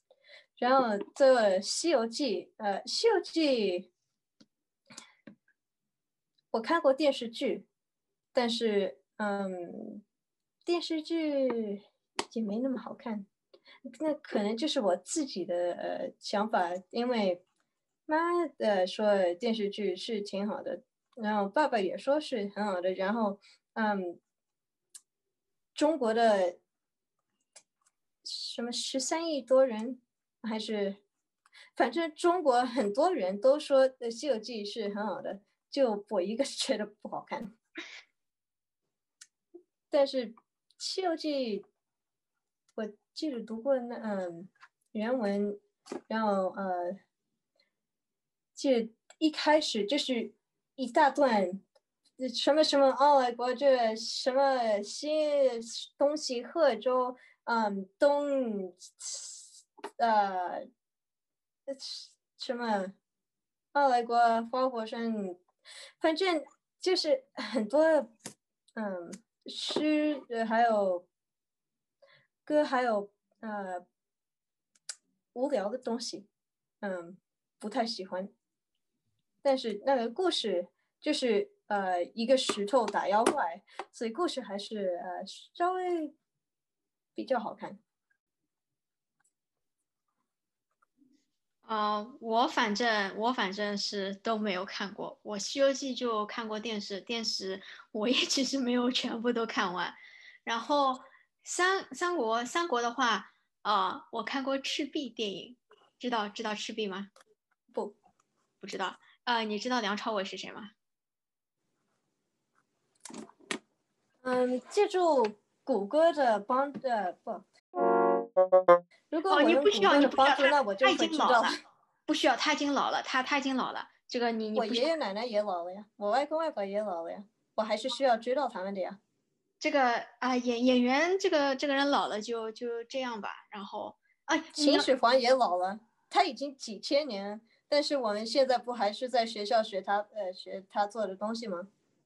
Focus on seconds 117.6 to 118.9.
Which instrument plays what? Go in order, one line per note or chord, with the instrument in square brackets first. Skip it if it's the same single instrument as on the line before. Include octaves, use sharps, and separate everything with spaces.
[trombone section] F#3 A#3 C#4 F4
[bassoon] F#3
F#3
F3